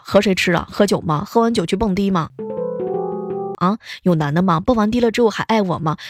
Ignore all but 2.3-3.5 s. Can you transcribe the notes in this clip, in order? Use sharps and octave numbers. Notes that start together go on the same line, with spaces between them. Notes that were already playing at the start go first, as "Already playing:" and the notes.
Already playing: C3
G#3 A4
C5
F3 B4
G#3 F#4
G4
F3 G#4
G#3
C3 G4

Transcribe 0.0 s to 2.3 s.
和谁吃啊？喝酒吗？喝完酒去蹦迪吗？